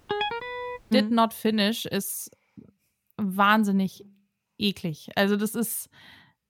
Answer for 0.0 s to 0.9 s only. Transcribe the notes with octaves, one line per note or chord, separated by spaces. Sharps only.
G#4
G#5
A#4
B4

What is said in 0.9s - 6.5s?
did not finish ist wahnsinnig eklig. Also das ist,